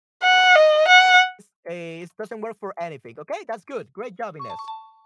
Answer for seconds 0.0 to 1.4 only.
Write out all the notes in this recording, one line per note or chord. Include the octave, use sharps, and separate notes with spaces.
F#5
D#5
F#5